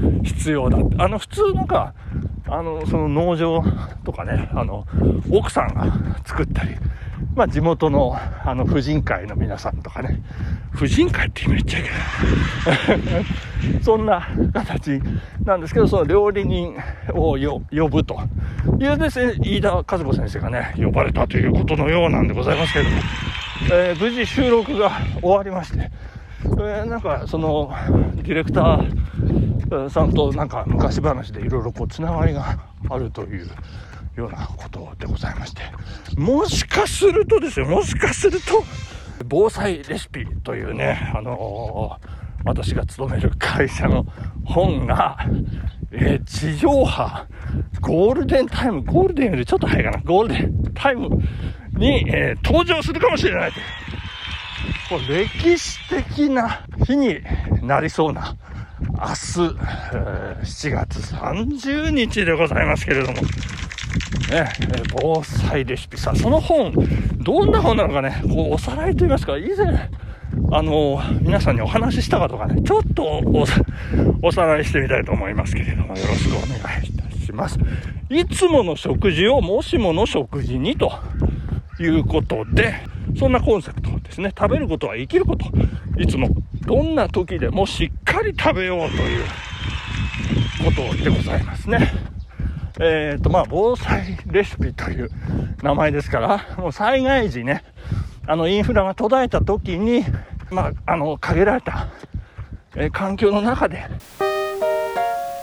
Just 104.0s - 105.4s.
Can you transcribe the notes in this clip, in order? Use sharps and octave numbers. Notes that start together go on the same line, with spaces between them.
G4 D#5
A#4 D#5
C#5 F5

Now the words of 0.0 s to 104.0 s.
必要だって。あの、普通なんか、あの、その農場とかね、あの、奥さんが作ったり、まあ地元の、あの、婦人会の皆さんとかね、婦人会って今言っちゃいけない。そんな形なんですけど、その料理人を呼ぶというですね、飯田和子先生がね、呼ばれたということのようなんでございますけれども、えー、無事収録が終わりまして、えー、なんかそのディレクターさんとなんか昔話でいろいろこうつながりがあるというようなことでございまして、もしかするとですよ、もしかすると、防災レシピというね、あのー、私が勤める会社の本が、えー、地上波、ゴールデンタイム、ゴールデンよりちょっと早いかな、ゴールデンタイムに、えー、登場するかもしれないと。歴史的な日になりそうな明日、7月30日でございますけれども、ね、防災レシピ。さ、その本、どんな本なのかね、こうおさらいと言いますか、以前、あの皆さんにお話ししたかとかね、ちょっとおさらいしてみたいと思いますけれども、よろしくお願いいたします。いつもの食事をもしもの食事にということで、そんなコンセプト。ですね。食べることは生きること。いつも、どんな時でもしっかり食べようということでございますね。えっ、ー、と、まあ、防災レシピという名前ですから、もう災害時ね、あの、インフラが途絶えた時に、まあ、あの、限られた、えー、環境の中で、